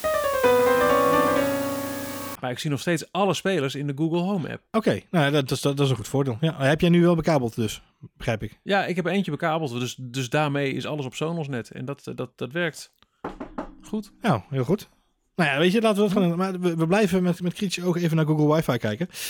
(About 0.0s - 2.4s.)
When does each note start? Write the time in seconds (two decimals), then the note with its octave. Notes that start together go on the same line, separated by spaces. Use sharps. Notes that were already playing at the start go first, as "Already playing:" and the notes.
0.04 D#5
0.14 D5
0.24 C#5
0.33 C5
0.43 G#1 B3 B4
0.58 G#1
0.66 C4 C5
0.74 E3
0.81 D5
0.89 G#1 C#4 C#5
1.05 E3
1.13 D4 D5
1.20 G2
1.27 C5
1.35 B2 C#4 C#5